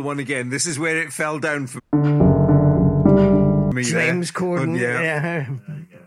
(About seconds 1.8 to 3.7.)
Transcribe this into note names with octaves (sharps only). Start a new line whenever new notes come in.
D3
F#1
D3
F#1
G3
D3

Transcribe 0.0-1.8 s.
one again. This is where it fell down for